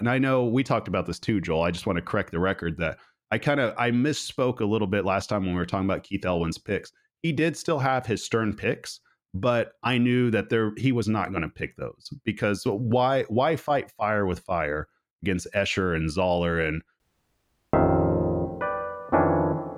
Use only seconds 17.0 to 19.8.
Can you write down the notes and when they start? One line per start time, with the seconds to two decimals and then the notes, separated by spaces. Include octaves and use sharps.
17.73 A1 F2 D#3 E5 F5
18.61 B4 D5 G5
19.12 F2 D#3 E3 C#4 D4 G#5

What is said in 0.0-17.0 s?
And I know we talked about this too, Joel. I just want to correct the record that I kind of I misspoke a little bit last time when we were talking about Keith Elwin's picks. He did still have his Stern picks, but I knew that there he was not going to pick those because why why fight fire with fire against Escher and Zoller and